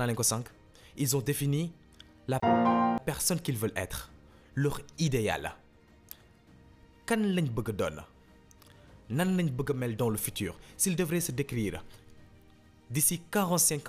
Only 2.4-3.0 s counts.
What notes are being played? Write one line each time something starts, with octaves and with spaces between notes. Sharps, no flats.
A#2 F3 F5 A#5
G5 C6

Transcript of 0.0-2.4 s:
naa ko ils ont défini la